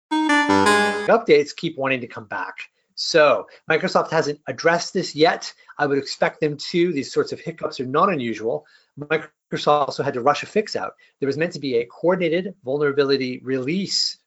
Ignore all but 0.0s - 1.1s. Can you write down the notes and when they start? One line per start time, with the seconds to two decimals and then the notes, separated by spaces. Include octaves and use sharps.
0.11 D#4
0.29 D4
0.49 G2
0.66 G#3